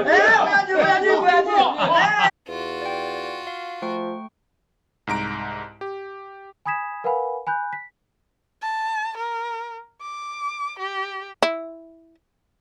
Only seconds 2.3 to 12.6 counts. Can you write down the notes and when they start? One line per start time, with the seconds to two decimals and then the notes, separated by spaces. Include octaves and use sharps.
2.48 E2 F4 F#4
2.82 D5 G5
3.47 F5
3.82 F3 A3 G5 C#6
5.07 C2 G#2 A#5 D7
5.81 G4
6.65 G#5 B5 D#6 G#6 B6 E7
7.04 A#4 B4 F5 F#5 G#5 B5
7.47 G#5 B5 F#6 G6
7.73 B6
8.62 A5
9.17 A#4
10.02 D6
10.79 G4
11.43 E4